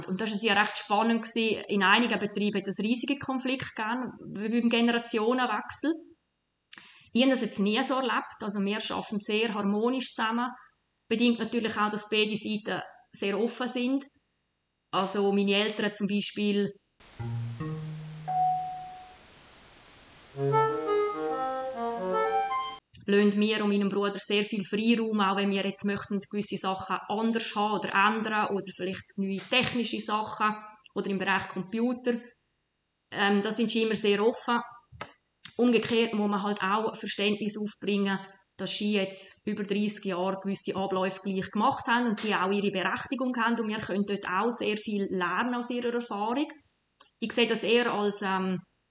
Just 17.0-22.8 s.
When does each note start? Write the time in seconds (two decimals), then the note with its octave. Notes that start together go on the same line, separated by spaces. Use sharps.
17.20 A#2
17.60 D#3
18.28 F#5
20.35 C#3
20.52 A4
20.67 D#3
20.86 G#4
21.12 D#3
21.30 C4
21.75 A#3
21.97 F#3
22.12 A4
22.25 G5
22.51 C6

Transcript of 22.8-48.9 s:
lassen mir und meinem Bruder sehr viel Freiraum, auch wenn wir jetzt möchten gewisse Sachen anders haben oder ändern oder vielleicht neue technische Sachen oder im Bereich Computer. Ähm, da sind sie immer sehr offen. Umgekehrt muss man halt auch Verständnis aufbringen, dass sie jetzt über 30 Jahre gewisse Abläufe gleich gemacht haben und die auch ihre Berechtigung haben und wir können dort auch sehr viel lernen aus ihrer Erfahrung. Ich sehe das eher als ähm,